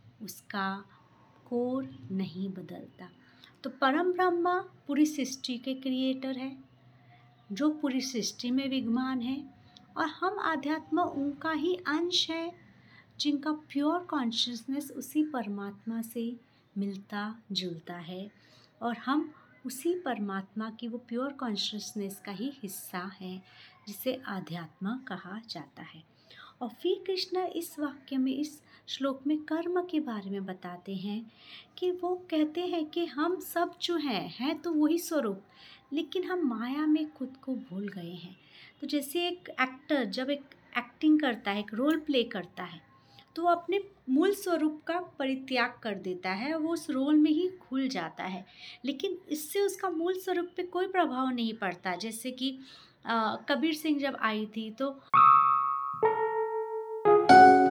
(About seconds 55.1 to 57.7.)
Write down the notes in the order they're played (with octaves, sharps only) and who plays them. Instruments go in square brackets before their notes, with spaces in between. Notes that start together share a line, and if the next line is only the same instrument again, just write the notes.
[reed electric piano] C#6 D#6 E6
A4 A#5
F4 G#4
[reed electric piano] C#4 F#4 G#4 [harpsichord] F#5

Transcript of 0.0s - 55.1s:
उसका कोर नहीं बदलता। तो परम ब्रह्मा पूरी सृष्टि के क्रिएटर है, जो पूरी सृष्टि में विद्यमान है, और हम आध्यात्मा उनका ही अंश है। जिनका प्योर कॉन्शियसनेस उसी परमात्मा से मिलता, जुलता है और हम उसी परमात्मा की वो प्योर कॉन्शियसनेस का ही हिस्सा है, जिसे आध्यात्मा कहा जाता है। और फिर कृष्ण इस वाक्य में, इस श्लोक में कर्म के बारे में बताते हैं कि वो कहते हैं कि हम सब जो हैं हैं तो वही स्वरूप, लेकिन हम माया में खुद को भूल गए हैं। तो जैसे एक एक्टर जब एक एक्टिंग करता है, एक रोल प्ले करता है तो वो अपने मूल स्वरूप का परित्याग कर देता है, वो उस रोल में ही खुल जाता है। लेकिन इससे उसका मूल स्वरूप पे कोई प्रभाव नहीं पड़ता। जैसे कि कबीर सिंह जब आई थी तो